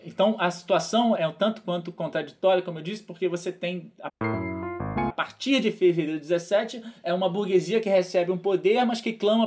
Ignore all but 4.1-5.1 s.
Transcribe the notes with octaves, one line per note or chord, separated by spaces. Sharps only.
A2 A#4 C7
F#2 E4
F4
G#1
C#2 A3 B3 F4 G#5 C#7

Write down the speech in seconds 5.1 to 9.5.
partir de fevereiro de 17, é uma burguesia que recebe um poder, mas que clama